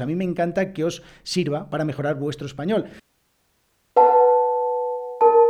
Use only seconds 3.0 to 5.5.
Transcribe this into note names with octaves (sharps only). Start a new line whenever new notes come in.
B4 F#5 A5
A#4 A5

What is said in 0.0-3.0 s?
mí me encanta que os sirva para mejorar vuestro español.